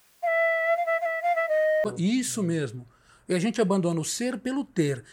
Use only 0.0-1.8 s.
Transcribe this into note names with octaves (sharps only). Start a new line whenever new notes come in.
F5
E5
F5
E5
F5
E5
F5
E5
D#5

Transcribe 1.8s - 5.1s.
Isso mesmo. E a gente abandona o ser pelo ter.